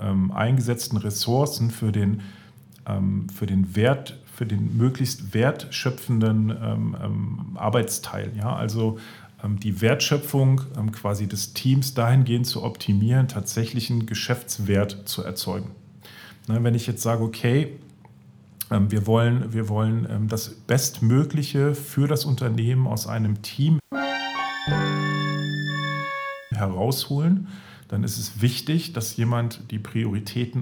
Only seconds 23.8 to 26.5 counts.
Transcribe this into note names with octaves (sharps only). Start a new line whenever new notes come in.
C#4 F5 G5 A#5
G5 C#6 A6
D3 G3 B4 C#5 G5
C#5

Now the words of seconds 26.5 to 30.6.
herausholen. Dann ist es wichtig, dass jemand die Prioritäten